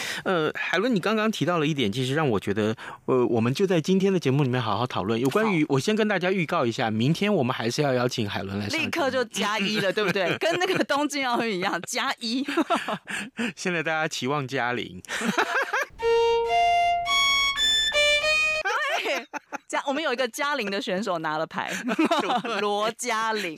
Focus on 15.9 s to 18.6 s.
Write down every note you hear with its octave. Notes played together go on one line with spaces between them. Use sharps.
A#4
F5
C#6
A6
D5
D#5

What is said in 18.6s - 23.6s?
对，嘉我们有一个嘉玲的选手拿了牌，罗嘉玲。